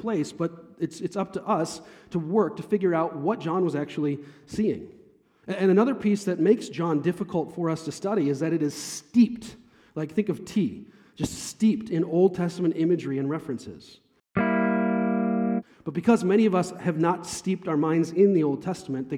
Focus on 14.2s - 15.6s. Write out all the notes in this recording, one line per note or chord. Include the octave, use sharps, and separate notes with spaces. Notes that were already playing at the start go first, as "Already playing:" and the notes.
G3 A#3 E4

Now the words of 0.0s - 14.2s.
place, but it's, it's up to us to work to figure out what John was actually seeing. And another piece that makes John difficult for us to study is that it is steeped, like think of tea, just steeped in Old Testament imagery and references.